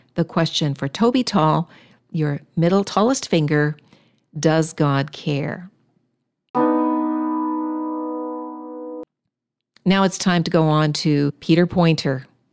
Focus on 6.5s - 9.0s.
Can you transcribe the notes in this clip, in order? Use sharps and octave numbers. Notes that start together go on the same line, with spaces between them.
B3 D4 D#4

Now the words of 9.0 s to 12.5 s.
Now it's time to go on to Peter Pointer.